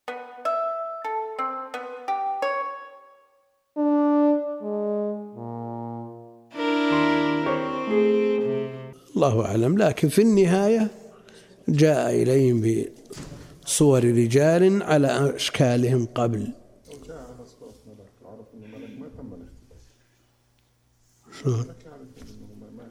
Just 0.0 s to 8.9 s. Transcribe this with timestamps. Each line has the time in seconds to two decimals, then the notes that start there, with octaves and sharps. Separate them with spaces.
0.08 B3
0.45 E5
1.04 A4
1.39 C4
1.74 B3
2.08 G4
2.42 C#5
3.77 D4
4.62 G#3
5.35 A#2
6.55 D4 E4 A#4
6.91 D#2 C6
7.46 C4 G4 C5 C#5
7.87 A3 G#4
8.43 C3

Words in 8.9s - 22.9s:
الله أعلم. لكن في النهاية جاء إليهم بصور رجال على أشكالهم قبل. وجاء على صوره ملك وعرف انه ملك ما تم الاختبار شلون؟ لك يعرف انه ما- ما